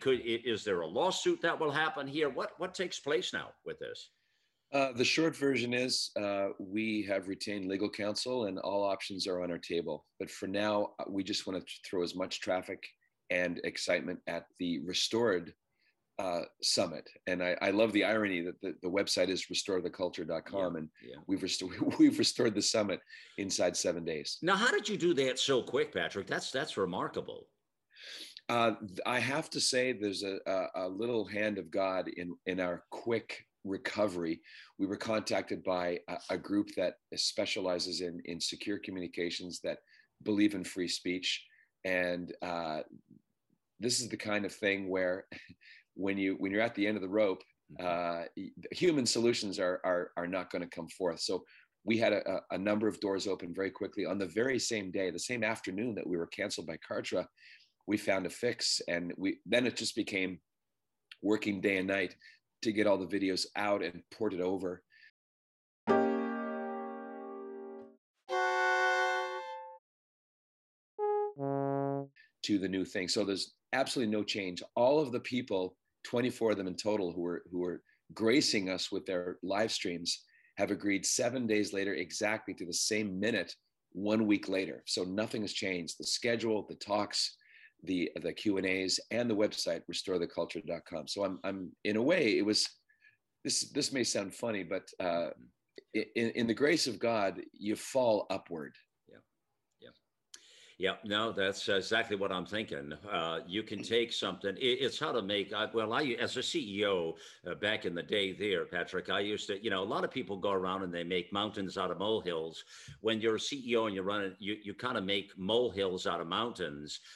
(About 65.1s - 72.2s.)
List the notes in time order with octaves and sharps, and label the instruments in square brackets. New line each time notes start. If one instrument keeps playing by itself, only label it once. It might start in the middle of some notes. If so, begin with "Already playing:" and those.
[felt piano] A#3 C#4 G4 D#5
[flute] F#4 [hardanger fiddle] C5 A5 [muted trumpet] F#5
[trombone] G#4
C#3